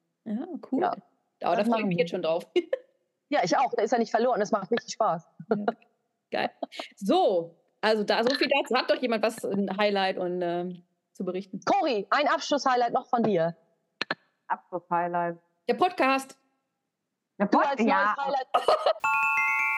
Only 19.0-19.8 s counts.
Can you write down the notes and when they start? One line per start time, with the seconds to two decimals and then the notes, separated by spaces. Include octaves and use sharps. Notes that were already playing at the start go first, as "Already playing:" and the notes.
19.04 A5 C#6 F6 E7
19.14 D#7
19.23 E7
19.37 C7
19.48 C#7
19.59 D7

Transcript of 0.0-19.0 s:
Ja, cool. Ja, aber da freue ich mich jetzt schon drauf. Ja, ich auch. Da ist er nicht verloren. Das macht richtig Spaß. Ja. Geil. So, also da so viel dazu. Hat doch jemand was, ein Highlight und ähm, zu berichten? Cori, ein Abschlusshighlight noch von dir. Abschlusshighlight. Der Podcast. Der Podcast, ja. Highlight.